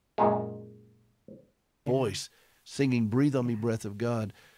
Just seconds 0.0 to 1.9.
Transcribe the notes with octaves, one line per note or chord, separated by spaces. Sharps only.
F#2 A#2 G#3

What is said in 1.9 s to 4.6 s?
voice singing, "Breathe on me, breath of God."